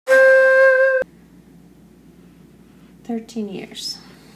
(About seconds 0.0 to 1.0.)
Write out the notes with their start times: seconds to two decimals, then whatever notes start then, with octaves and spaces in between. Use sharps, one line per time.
0.08 C5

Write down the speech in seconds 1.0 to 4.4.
thirteen years.